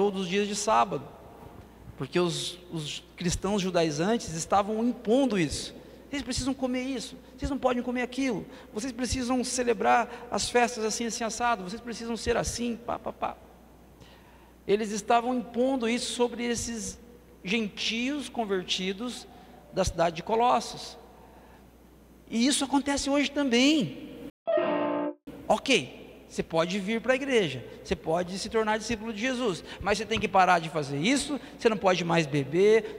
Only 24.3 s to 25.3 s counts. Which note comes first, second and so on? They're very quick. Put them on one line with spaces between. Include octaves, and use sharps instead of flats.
E5 D#5 F4 C5 D4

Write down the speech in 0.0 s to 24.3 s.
ou dos dias de sábado. Porque os, os cristãos judaizantes estavam impondo isso. Vocês precisam comer isso, vocês não podem comer aquilo, vocês precisam celebrar as festas assim, assim, assado, vocês precisam ser assim, pá, pá, pá. Eles estavam impondo isso sobre esses gentios convertidos da cidade de Colossos. E isso acontece hoje também.